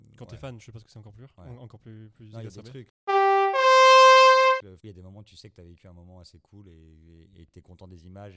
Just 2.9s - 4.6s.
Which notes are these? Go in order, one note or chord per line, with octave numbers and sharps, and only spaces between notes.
G4
C5